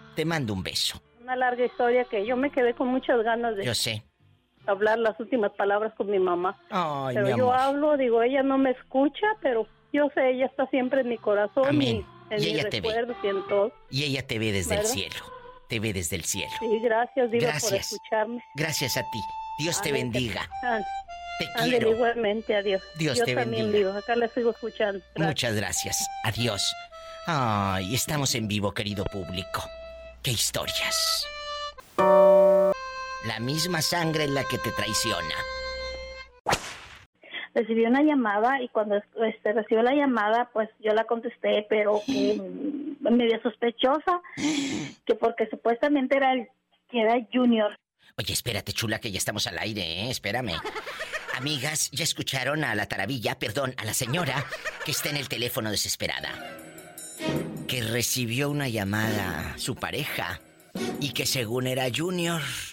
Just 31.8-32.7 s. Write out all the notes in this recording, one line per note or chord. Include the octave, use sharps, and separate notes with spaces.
F#3 D5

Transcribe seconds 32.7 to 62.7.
La misma sangre en la que te traiciona. recibí una llamada y cuando este, recibió la llamada, pues yo la contesté, pero que medio sospechosa, que porque supuestamente era el que era Junior. Oye, espérate, chula, que ya estamos al aire, ¿eh? Espérame. Amigas, ya escucharon a la taravilla, perdón, a la señora que está en el teléfono desesperada. Que recibió una llamada su pareja y que según era Junior,